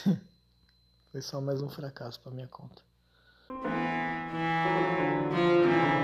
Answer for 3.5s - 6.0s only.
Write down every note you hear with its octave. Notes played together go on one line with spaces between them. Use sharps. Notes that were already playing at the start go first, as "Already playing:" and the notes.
Already playing: C4
E3 B3
E3
F#3
F#3
F3
D3
F3
C3 E3
C#3
D3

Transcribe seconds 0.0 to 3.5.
Foi só mais um fracasso pra minha conta.